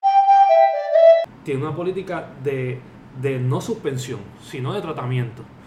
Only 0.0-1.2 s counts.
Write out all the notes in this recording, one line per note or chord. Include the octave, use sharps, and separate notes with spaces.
G5
G5
E5
D5
D5
E5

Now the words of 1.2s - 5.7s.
tiene una política de, de no suspensión, sino de tratamiento.